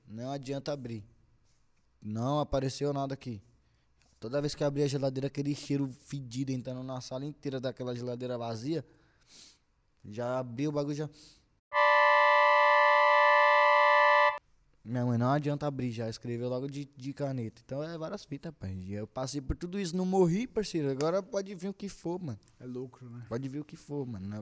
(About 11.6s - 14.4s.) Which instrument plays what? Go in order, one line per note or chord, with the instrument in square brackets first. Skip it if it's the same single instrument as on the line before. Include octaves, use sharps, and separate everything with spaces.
[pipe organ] D5 A5 B5 C6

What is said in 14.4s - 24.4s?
Minha mãe, não adianta abrir, já escreveu logo de, de caneta. Então é várias fitas, pai. E eu passei por tudo isso, não morri, parceiro. Agora pode vir o que for, mano. É lucro, né? Pode vir o que for, mano.